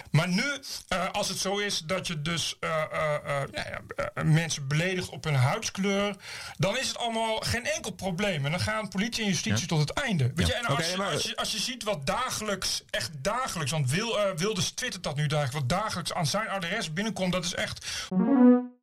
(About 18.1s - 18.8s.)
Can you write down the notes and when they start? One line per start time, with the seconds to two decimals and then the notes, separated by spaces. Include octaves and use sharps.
18.11 F#3
18.19 A#3
18.27 C#4
18.35 B3